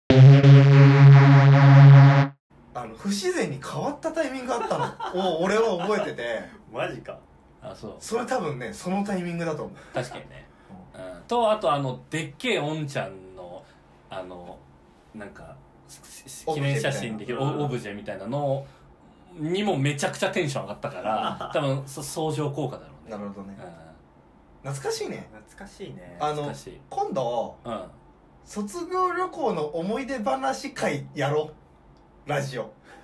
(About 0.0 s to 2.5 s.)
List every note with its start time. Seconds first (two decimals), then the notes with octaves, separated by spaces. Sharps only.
0.10 C3
0.26 C#3
0.43 C#3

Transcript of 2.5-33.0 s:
あの不自然に変わったタイミングがあったの。を俺は覚えてて。マジか。あそう。それ多分ねそのタイミングだと思う。確かにね、うん、とあとあのでっけえおんちゃんのあのなんかし記念写真できるオブジェみたいな。のにもめちゃくちゃテンション上がったから多分そ相乗効果だろうね。なるほどね。う懐かしいね。懐かしいね。あの今度うん。卒業旅行の思い出話会やろうラジオ。